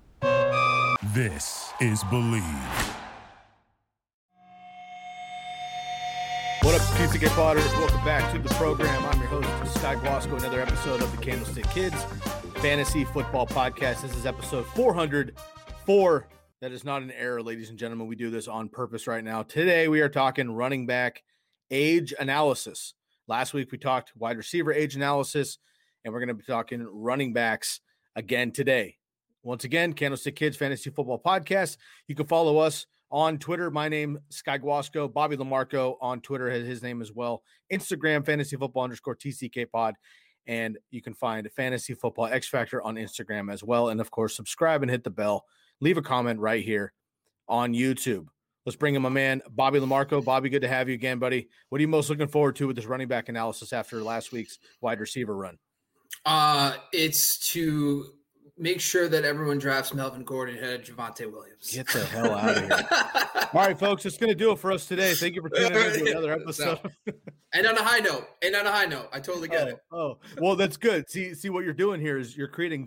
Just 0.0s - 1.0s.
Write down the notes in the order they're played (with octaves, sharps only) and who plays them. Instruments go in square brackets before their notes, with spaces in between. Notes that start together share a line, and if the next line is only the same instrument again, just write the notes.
[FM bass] B2 [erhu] C5 [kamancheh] C#5
[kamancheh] D6 [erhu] D#6